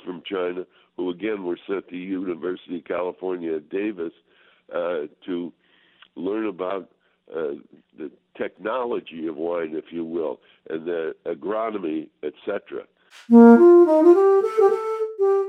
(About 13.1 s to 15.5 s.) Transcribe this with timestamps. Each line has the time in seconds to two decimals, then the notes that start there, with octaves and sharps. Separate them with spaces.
13.30 A#3
13.58 F4
13.86 D#4
14.03 F4
14.14 G4
14.42 A4
14.60 G4
14.70 A4
15.19 G4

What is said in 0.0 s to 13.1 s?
from China who, again, were sent to University of California at Davis uh, to learn about uh, the technology of wine, if you will, and the agronomy, etc.